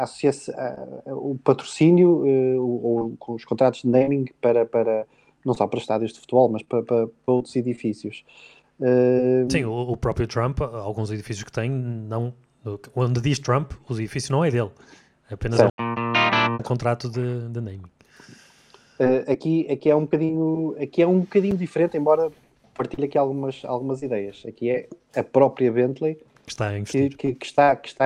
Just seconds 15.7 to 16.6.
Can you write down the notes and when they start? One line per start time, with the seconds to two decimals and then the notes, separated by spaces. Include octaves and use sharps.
15.79 A#2
15.97 A#2
16.15 G3 D#4 F4
16.32 A#2 D4 E4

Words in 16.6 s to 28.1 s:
um contrato de, de naming. Uh, aqui, aqui, é um bocadinho, aqui é um bocadinho diferente, embora partilhe aqui algumas, algumas ideias. Aqui é a própria Bentley que está a investir, que, que, que está, que está